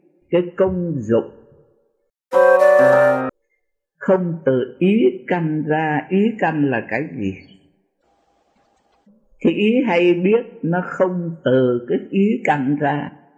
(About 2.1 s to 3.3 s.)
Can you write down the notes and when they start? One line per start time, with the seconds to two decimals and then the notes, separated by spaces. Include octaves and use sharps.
2.33 F#3 B4 C5
2.59 D5
2.79 C3
2.92 C4 A#4 D#5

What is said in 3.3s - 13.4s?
không từ ý căn ra, ý căn là cái gì? Thì ý hay biết nó không từ cái ý căn ra.